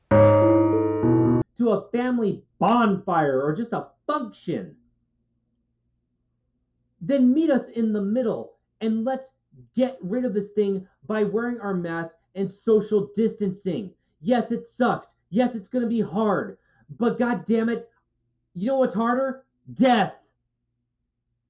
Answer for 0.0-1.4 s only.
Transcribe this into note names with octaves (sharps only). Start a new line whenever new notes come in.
G#2 C#5
E4
A4
B2 E4
B2